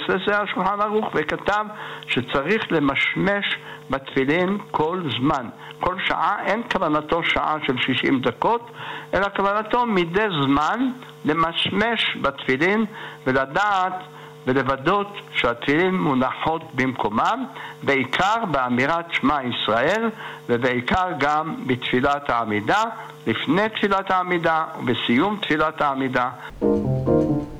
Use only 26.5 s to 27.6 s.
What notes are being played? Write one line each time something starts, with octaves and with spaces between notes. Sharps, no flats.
G#3 D4 F4 A#4
C3
D#3 A#3 F4 C5
D3